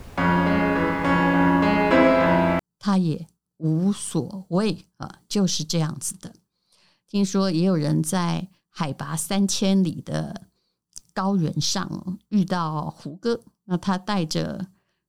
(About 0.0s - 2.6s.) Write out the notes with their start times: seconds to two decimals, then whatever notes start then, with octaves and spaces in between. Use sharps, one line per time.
0.17 F2 C#4
0.46 G#3
0.75 E3
1.04 F2 C#4
1.34 F2
1.62 G#3
1.91 E3 C4 E4
2.20 F2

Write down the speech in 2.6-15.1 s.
他也无所谓啊，就是这样子的。听说也有人在海拔三千里的高原上遇到胡歌，那他带着